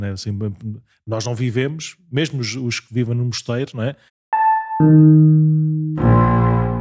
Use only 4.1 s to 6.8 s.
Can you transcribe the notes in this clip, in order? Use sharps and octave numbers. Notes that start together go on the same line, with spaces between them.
A5
D#3
A#1